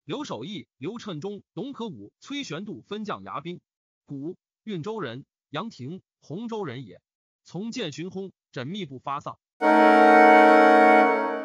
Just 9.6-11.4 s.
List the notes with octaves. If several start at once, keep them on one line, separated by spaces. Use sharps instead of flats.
A3 C#4 D#4 A#4 F#5